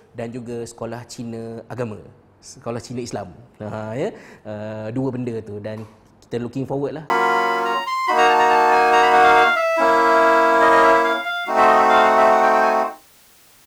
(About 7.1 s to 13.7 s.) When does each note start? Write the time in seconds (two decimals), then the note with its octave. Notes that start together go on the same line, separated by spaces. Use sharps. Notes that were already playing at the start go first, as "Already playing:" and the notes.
Already playing: F#3 A#3 C#4 F4 B5
7.65 A#5
7.87 C6
8.08 A#3 D#4 F#4 B5
8.18 A#5
8.29 A5
8.39 A#5
8.50 A5
8.71 G#5
8.93 A#5
9.02 B5
9.13 F#5
9.24 F5
9.35 F5
9.56 E5
9.77 A#3 C#4 E4
10.61 D#5
10.72 D#5
10.83 E5
10.94 E5
11.04 F5
11.25 F5
11.47 A3 C4 D#4 F#4
11.57 E5
11.68 D#5
11.79 E5
11.90 F5
12.03 F#5
12.17 E5
12.32 F#5
12.43 G5
12.53 G5
12.63 G#5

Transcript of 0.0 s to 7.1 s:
dan juga sekolah Cina agama. Sekolah Cina Islam. Ha ya? Uh, dua benda tu. Dan kita looking forward lah.